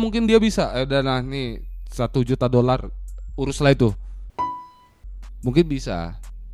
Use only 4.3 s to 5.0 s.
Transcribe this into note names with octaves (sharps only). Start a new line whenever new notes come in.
B5